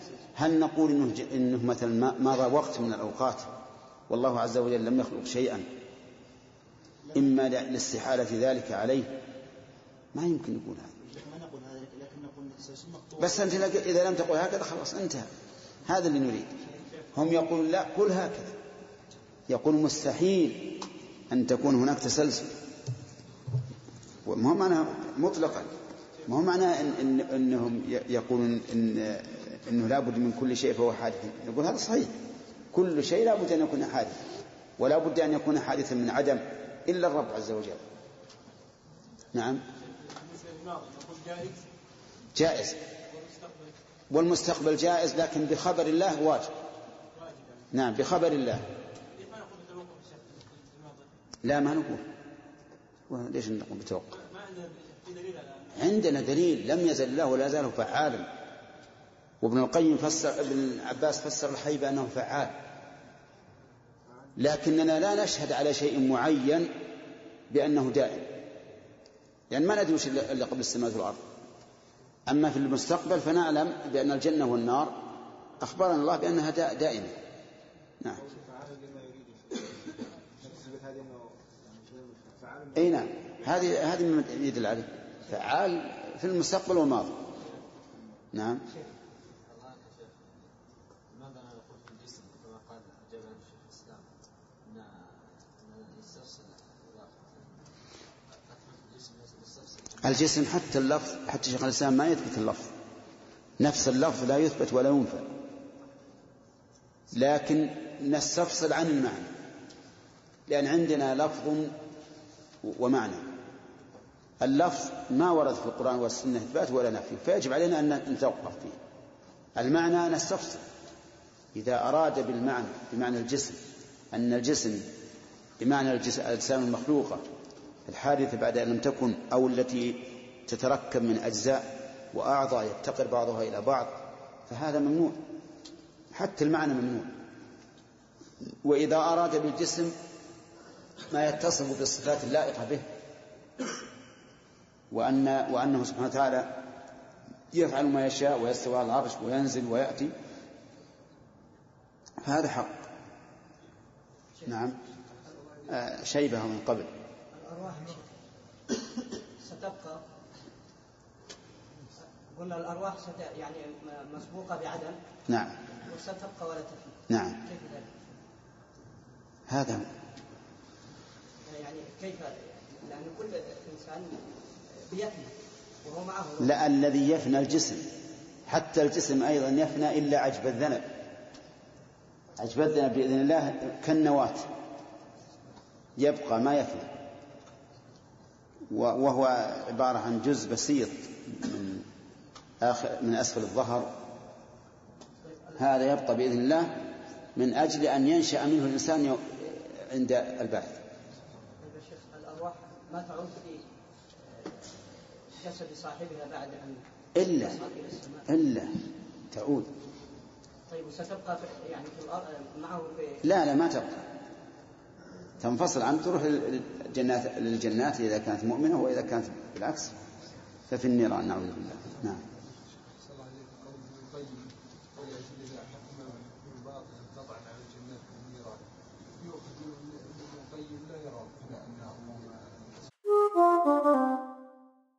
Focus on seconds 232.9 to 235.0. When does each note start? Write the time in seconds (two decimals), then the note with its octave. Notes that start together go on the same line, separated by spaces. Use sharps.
233.06 G#4
233.35 F4
233.65 D4
233.83 D4
233.94 C4